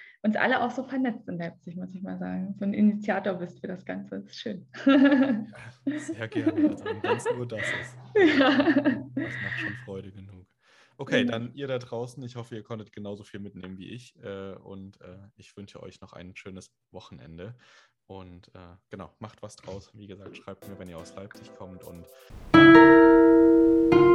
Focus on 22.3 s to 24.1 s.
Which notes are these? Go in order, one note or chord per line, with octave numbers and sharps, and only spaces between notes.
E4
A#4
F4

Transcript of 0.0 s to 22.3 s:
uns alle auch so vernetzt in Leipzig, muss ich mal sagen. So ein Initiator bist für das Ganze. Das ist schön. Ja, sehr gerne. Also, wenn es nur das ist. Ja. Das macht schon Freude genug. Okay, dann ihr da draußen. Ich hoffe, ihr konntet genauso viel mitnehmen wie ich. Äh, und äh, ich wünsche euch noch ein schönes Wochenende. Und äh, genau, macht was draus. Wie gesagt, schreibt mir, wenn ihr aus Leipzig kommt und